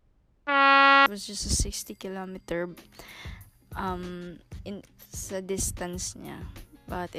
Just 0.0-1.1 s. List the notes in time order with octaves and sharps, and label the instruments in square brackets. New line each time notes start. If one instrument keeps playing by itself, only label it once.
[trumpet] C#4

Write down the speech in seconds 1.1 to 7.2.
was just a 60 kilometer um in sa distance niya. But